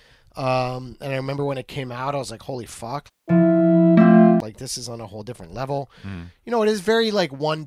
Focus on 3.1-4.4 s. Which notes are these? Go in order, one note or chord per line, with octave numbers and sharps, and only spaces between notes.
F3 E4
A3 C4 F4 E5